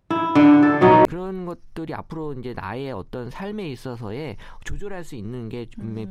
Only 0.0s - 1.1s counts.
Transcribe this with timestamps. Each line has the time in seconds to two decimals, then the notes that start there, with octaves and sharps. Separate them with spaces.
0.10 E4
0.35 D3
0.63 A4
0.81 B2 F#3 D#4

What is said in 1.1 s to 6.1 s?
그런 것들이 앞으로 이제 나의 어떤 삶에 있어서의 조절할 수 있는 게 분명히 음.